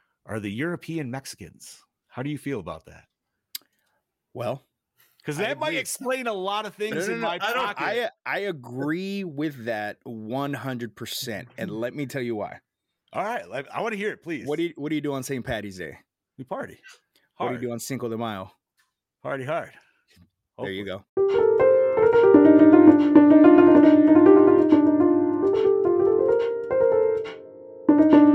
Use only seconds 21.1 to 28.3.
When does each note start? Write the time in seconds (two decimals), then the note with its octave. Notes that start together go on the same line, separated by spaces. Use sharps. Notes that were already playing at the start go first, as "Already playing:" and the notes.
21.17 G4
21.34 A#4
21.38 A4
21.60 C5
21.97 A4
22.02 A#4
22.13 A#4
22.23 G4
22.34 D4
22.45 D#4
22.59 D#4
22.73 F4
22.87 D4
23.15 D4
23.30 D#4
23.44 F4
23.58 F4
23.67 D#4
23.75 D4
23.83 D#4
24.07 D#4
24.15 F4
24.26 G4
24.36 F4
24.47 F4
24.58 D#4
24.72 D4
24.86 D#4
25.00 F4
25.42 G4
25.53 A4
25.64 G4
25.85 F4
25.99 G4
26.07 A4
26.19 C5
26.28 A#4
26.71 C5
26.80 A#4
26.92 A4
27.89 D4
27.98 D#4
28.13 D4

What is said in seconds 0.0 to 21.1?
are the European Mexicans. How do you feel about that? Well, Because that might explain a lot of things No, no, in my I pocket. I I agree with that 100%. And let me tell you why. All right, like, I want to hear it, please. What do you what do you do on St. Patty's Day? we party? What do you do on Cinco de Mayo? Party hard. There you go.